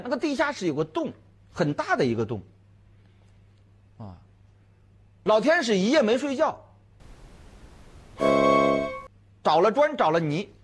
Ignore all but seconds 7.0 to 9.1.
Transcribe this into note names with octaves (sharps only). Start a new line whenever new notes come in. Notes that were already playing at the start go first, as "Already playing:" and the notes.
C#2 C5 E5 C#6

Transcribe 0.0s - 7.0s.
那个地下室有个洞，很大的一个洞。啊，老天使一夜没睡觉，